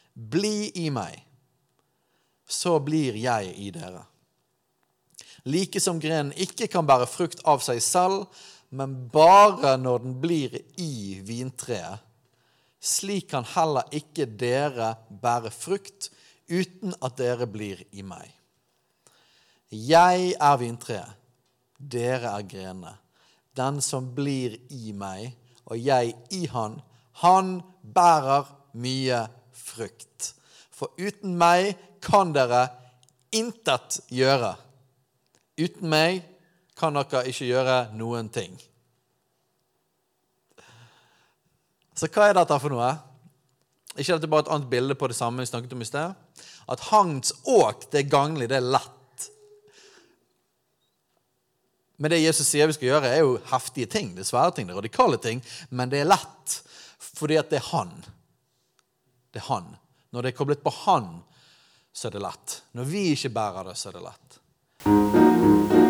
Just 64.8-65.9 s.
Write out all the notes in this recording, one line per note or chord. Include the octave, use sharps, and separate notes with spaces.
G#2
F3 A#3 D#4 F#4
G#2
F3 A#3 D#4 F#4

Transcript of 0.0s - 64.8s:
Bli i meg, så blir jeg i dere. Like som grenen ikke kan bære frukt av seg selv, men bare når den blir i vintreet, slik kan heller ikke dere bære frukt uten at dere blir i meg. Jeg er vintreet, dere er grenene. Den som blir i meg, og jeg i han, han bærer mye frukt. For uten meg kan dere intet gjøre. Uten meg kan dere ikke gjøre noen ting. Så hva er dette for noe? Ikke dette bare et annet bilde på det samme vi snakket om i sted? At hans åk, det er ganglig, det er lett. Men det Jesus sier vi skal gjøre, er jo heftige ting. Det er svære ting, det er radikale ting. Men det er lett fordi at det er Han. Det er Han. Når det er koblet på Han, så er det lett. Når vi ikke bærer det, så er det lett.